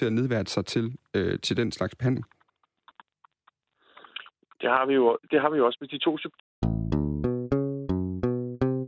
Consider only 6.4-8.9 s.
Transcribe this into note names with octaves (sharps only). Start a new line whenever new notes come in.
A1
D2
B2
C#3
F#2
B2
C3